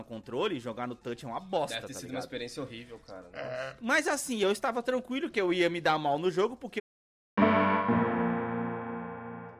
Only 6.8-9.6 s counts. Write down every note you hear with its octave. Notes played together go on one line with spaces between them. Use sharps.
G2 A3
F2 A#2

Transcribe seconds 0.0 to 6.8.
controle, jogar no touch é uma bosta, Deve ter tá sido uma ligado? experiência horrível, cara. É, Mas assim, eu estava tranquilo que eu ia me dar mal no jogo, porque